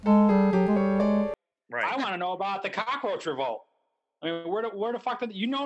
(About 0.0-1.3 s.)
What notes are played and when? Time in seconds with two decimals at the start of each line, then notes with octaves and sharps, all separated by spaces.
0.06 G#3 A4
0.29 G3 G#4
0.53 F#3 G4
0.68 G#3
0.76 G3 C#5
1.00 G#3 D5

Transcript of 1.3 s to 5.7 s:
Right. I want to know about the cockroach revolt. I mean, where the, where the fuck did you know?